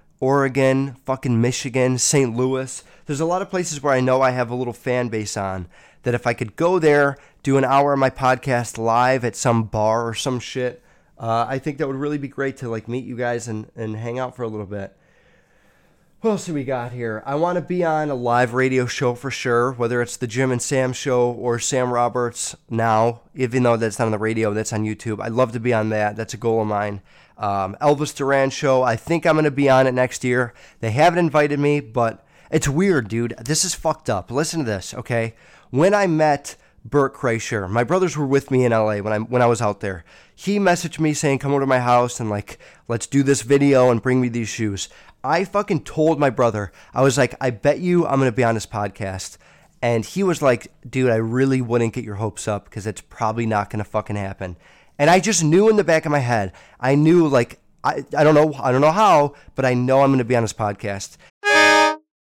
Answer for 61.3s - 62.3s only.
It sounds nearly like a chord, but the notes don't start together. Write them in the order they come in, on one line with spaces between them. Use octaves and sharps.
G#4 D5 D#4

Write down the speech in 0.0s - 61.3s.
Oregon, fucking Michigan, St. Louis. There's a lot of places where I know I have a little fan base on that if I could go there, do an hour of my podcast live at some bar or some shit, uh, I think that would really be great to like meet you guys and, and hang out for a little bit. What else do we got here? I want to be on a live radio show for sure, whether it's the Jim and Sam show or Sam Roberts now, even though that's not on the radio, that's on YouTube. I'd love to be on that. That's a goal of mine. Um, Elvis Duran show, I think I'm going to be on it next year. They haven't invited me, but it's weird, dude. This is fucked up. Listen to this, okay? When I met Bert Kreischer. My brothers were with me in LA when I when I was out there. He messaged me saying, "Come over to my house and like let's do this video and bring me these shoes." I fucking told my brother. I was like, "I bet you I'm going to be on this podcast." And he was like, "Dude, I really wouldn't get your hopes up because it's probably not going to fucking happen." And I just knew in the back of my head, I knew like I, I don't know I don't know how, but I know I'm going to be on his podcast.